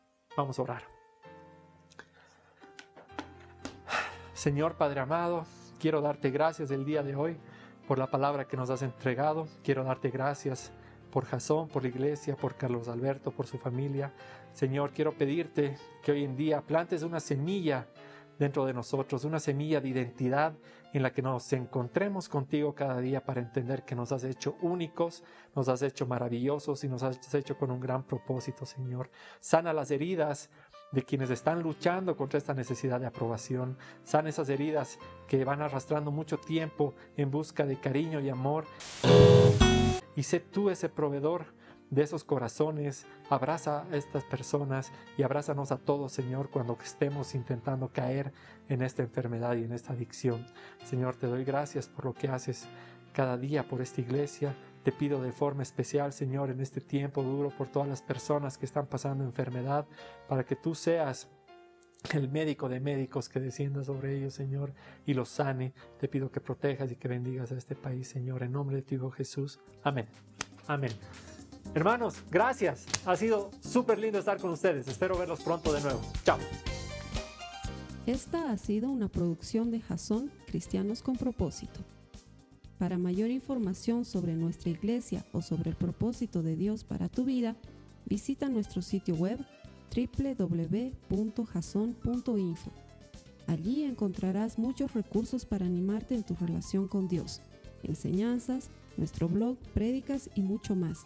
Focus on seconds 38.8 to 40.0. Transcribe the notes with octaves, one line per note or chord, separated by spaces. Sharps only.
B1 E2
G#2 C3
F#1 A3 B3 F#4